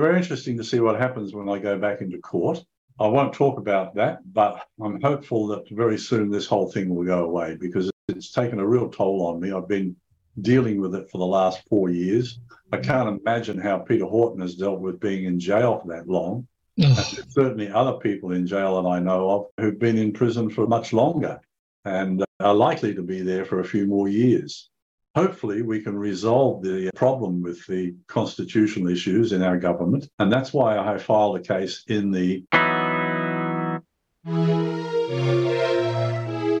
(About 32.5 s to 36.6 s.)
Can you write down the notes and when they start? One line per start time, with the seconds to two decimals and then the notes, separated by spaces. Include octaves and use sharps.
32.53 E3 F#3 B3 D#4 E4
34.23 E3 E4 G#4
34.57 A#4
35.06 C3 F4 C#5 D6
35.40 F4 A#4 C5 E5 A#5
35.74 A#2 E5
36.24 E4 G#4